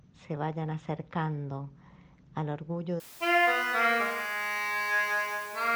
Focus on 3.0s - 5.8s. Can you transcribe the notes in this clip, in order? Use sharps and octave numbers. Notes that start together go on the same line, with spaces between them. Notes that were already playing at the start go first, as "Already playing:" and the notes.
F4
B3
A#3
G#3
A#3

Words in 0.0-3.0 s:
se vayan acercando al orgullo